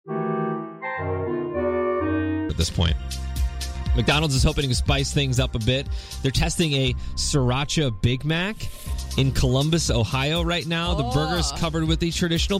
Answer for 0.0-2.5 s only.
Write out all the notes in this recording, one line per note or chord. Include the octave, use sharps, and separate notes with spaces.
D#3 E3 A3 E4 F#4 G4
C5 G5 A5 A#5 C6
F#2 B2 D#3
D3 B3 D#4 F4
E2 F#4 D5
F#2 D#4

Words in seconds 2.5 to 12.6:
at this point. McDonald's is hoping to spice things up a bit. They're testing a Sriracha Big Mac in Columbus, Ohio right now. The burger is covered with the traditional